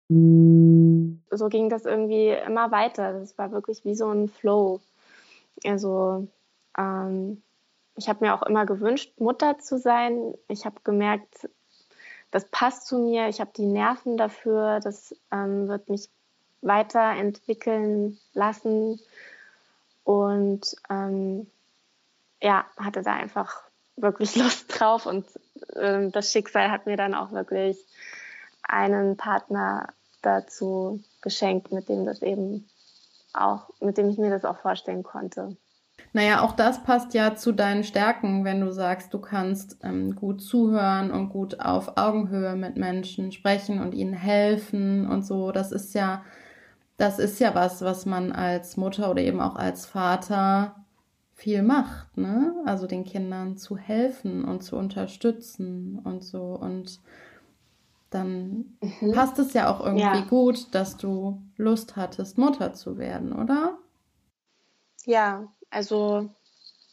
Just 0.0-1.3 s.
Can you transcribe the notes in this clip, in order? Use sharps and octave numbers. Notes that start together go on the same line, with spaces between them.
E3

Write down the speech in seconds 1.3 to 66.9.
so ging das irgendwie immer weiter. Das war wirklich wie so ein Flow. Also ähm, ich habe mir auch immer gewünscht, Mutter zu sein. Ich habe gemerkt, das passt zu mir. Ich habe die Nerven dafür. Das ähm, wird mich weiterentwickeln lassen. Und ähm, ja, hatte da einfach wirklich Lust drauf. Und äh, das Schicksal hat mir dann auch wirklich einen Partner dazu geschenkt, mit dem das eben auch, mit dem ich mir das auch vorstellen konnte. Naja, auch das passt ja zu deinen Stärken, wenn du sagst, du kannst ähm, gut zuhören und gut auf Augenhöhe mit Menschen sprechen und ihnen helfen und so. Das ist ja, das ist ja was, was man als Mutter oder eben auch als Vater viel macht, ne? Also den Kindern zu helfen und zu unterstützen und so. Und dann mhm. passt es ja auch irgendwie ja. gut, dass du Lust hattest, Mutter zu werden, oder? Ja, also,